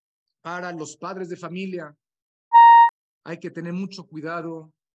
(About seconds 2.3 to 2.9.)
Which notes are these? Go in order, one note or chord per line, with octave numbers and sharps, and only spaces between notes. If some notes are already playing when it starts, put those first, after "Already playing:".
A#5